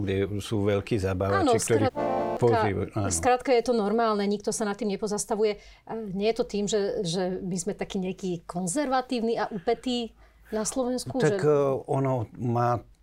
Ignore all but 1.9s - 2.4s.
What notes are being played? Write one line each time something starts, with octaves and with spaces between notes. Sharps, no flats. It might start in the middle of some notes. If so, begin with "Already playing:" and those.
A#2 F3 A3 D4
C4
D4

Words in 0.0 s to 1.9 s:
kde sú veľkí zabávači, ktorí